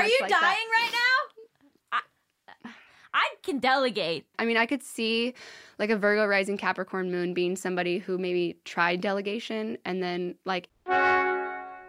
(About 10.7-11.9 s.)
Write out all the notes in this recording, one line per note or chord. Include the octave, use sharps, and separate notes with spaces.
G#3 C#4 F#4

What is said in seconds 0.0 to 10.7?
Are you like dying that. right now? I can delegate. I mean, I could see like a Virgo rising Capricorn moon being somebody who maybe tried delegation and then like